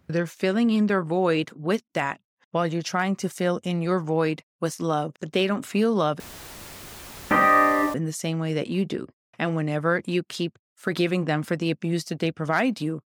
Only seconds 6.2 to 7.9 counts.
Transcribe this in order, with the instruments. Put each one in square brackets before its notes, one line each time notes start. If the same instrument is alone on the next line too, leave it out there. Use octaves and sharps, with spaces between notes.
[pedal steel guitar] D4 G4 C5 D#5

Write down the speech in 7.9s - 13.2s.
in the same way that you do. And whenever you keep forgiving them for the abuse that they provide you,